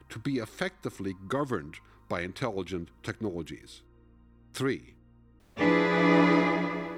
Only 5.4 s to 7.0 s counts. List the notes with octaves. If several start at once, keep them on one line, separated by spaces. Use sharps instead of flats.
F3 D4 E4 G#4 B4 D5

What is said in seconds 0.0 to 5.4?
to be effectively governed by intelligent technologies. 3